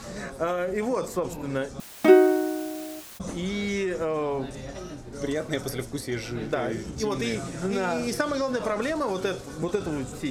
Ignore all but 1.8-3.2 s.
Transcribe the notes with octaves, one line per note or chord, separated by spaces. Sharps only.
D#4 F#4